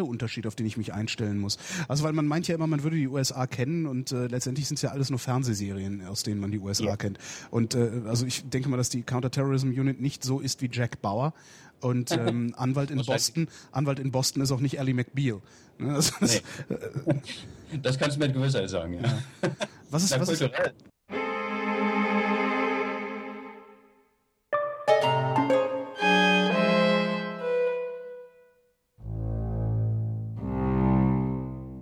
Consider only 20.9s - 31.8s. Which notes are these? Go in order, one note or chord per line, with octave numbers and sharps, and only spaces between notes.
G#3 C4 G#4 A4
D5 D6
A4 D5 D#5 G#5
A2 C3 A#5
C#4 C5 A5
G#4 C5 C#5
F#3 D4 G#4 G#5 G6
F3 G#3 C5 E5
B4
A1
C2